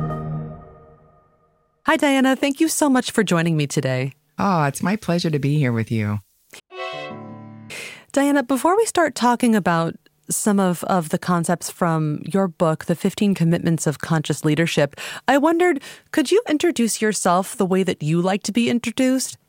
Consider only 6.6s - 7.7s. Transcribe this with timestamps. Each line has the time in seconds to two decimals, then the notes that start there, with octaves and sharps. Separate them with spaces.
6.74 F#4 C5 E5
6.93 D3
7.10 A2
7.29 A2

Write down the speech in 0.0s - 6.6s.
Hi, Diana. Thank you so much for joining me today. Oh, it's my pleasure to be here with you.